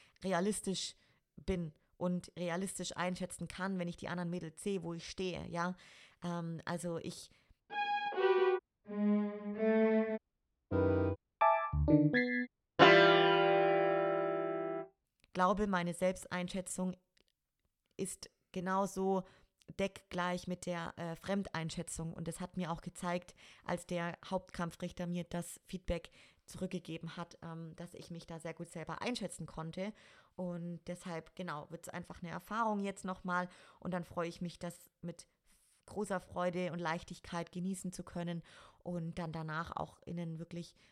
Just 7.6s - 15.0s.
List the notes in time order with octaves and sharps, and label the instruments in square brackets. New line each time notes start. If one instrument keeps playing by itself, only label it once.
[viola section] G#5
F#4 G4 B4
[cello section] G#3
A3
[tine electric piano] F#2 [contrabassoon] D#3 [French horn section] E4 G4 B4
[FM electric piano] E5 G#5 A5 D6
D2
D3 D#3 D4
B3 G#6 A6 B6 C7
[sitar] E3 G3 F4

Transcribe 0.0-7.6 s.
realistisch bin und realistisch einschätzen kann, wenn ich die anderen Mädels sehe, wo ich stehe, ja. Ähm, also ich